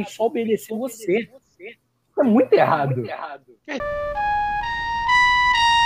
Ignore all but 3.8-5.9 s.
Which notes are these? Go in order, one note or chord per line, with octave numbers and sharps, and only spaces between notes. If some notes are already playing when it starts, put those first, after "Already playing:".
Already playing: D5
G#5
A#5
B5
A#5